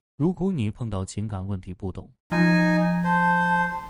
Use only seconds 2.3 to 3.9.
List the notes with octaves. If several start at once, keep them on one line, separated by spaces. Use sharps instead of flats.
F3 D#4 G#5
C5 A5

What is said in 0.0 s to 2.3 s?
如果你碰到情感问题不懂，